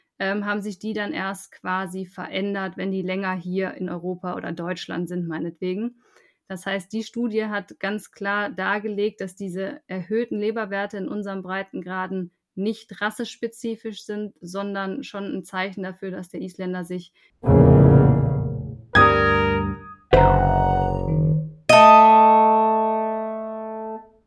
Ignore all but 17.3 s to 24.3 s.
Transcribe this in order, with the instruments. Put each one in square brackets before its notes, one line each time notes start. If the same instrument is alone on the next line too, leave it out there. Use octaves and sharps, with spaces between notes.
[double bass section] F1 A#1 E2 A2 C#3 A#3
[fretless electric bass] D2 G2 G3 [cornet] A#4 [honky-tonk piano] D#6 G#6
[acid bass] F#1 [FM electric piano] D3 A#5 [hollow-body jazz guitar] B4 C5 E5 [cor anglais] F#5
[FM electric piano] D#3
[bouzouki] A3 D#5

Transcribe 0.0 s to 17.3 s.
ähm, haben sich die dann erst quasi verändert, wenn die länger hier in Europa oder Deutschland sind, meinetwegen. Das heißt, die Studie hat ganz klar dargelegt, dass diese erhöhten Leberwerte in unseren Breitengraden nicht rassespezifisch sind, sondern schon ein Zeichen dafür, dass der Isländer sich